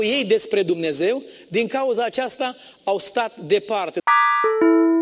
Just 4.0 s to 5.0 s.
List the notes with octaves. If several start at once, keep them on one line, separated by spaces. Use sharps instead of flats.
A#5 D6 D#6 F#6 G#6 B6
A4
E4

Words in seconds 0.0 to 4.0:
ei despre Dumnezeu, din cauza aceasta au stat departe